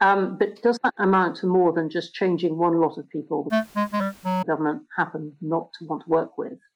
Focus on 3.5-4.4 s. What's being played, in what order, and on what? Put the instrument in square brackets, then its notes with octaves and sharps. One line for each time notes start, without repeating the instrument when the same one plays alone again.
[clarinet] A3
G#3
G#3
G3
F#3